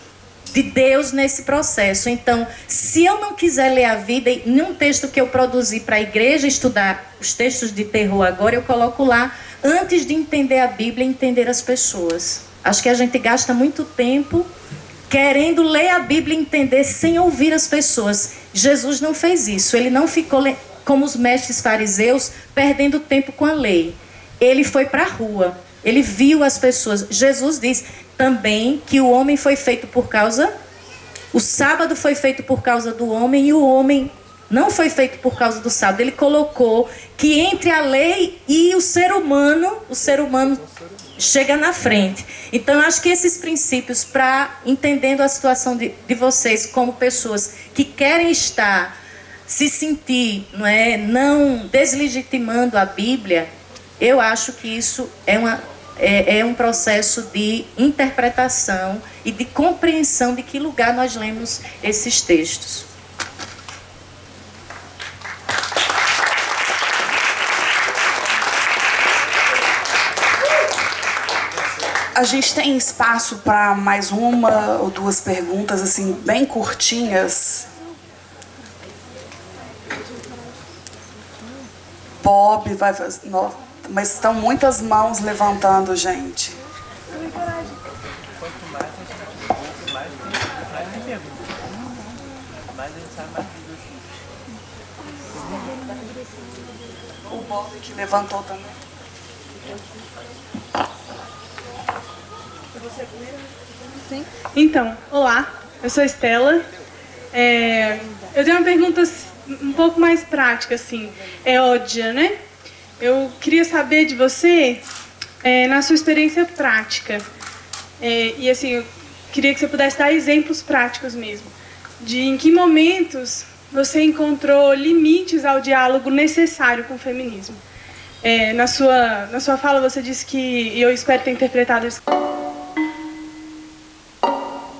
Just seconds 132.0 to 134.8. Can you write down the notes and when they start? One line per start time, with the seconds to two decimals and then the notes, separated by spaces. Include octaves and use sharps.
132.07 D4 F#4
132.77 D#4
134.23 C#4 A#5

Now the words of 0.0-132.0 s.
de Deus nesse processo. Então, se eu não quiser ler a vida, em um texto que eu produzi para a igreja estudar os textos de terror agora, eu coloco lá, antes de entender a Bíblia, entender as pessoas. Acho que a gente gasta muito tempo querendo ler a Bíblia e entender sem ouvir as pessoas. Jesus não fez isso. Ele não ficou como os mestres fariseus, perdendo tempo com a lei. Ele foi para a rua. Ele viu as pessoas. Jesus diz: também que o homem foi feito por causa. O sábado foi feito por causa do homem e o homem não foi feito por causa do sábado. Ele colocou que entre a lei e o ser humano, o ser humano chega na frente. Então, acho que esses princípios, para entendendo a situação de, de vocês como pessoas que querem estar se sentir, não é, não deslegitimando a Bíblia, eu acho que isso é uma é, é, um processo de interpretação e de compreensão de que lugar nós lemos esses textos. A gente tem espaço para mais uma ou duas perguntas, assim, bem curtinhas. Bob vai fazer. Mas estão muitas mãos levantando, gente. O Bob que levantou também. Sim. Então, olá, eu sou Estela. É, eu tenho uma pergunta um pouco mais prática, assim. É ódia, né? Eu queria saber de você, é, na sua experiência prática, é, e assim, eu queria que você pudesse dar exemplos práticos mesmo, de em que momentos você encontrou limites ao diálogo necessário com o feminismo. É, na, sua, na sua fala você disse que, e eu espero ter interpretado isso